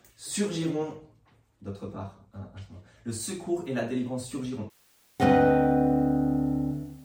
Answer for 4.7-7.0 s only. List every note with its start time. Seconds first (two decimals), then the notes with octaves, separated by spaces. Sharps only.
5.20 D2 E3 C4 B4 D#5 F#5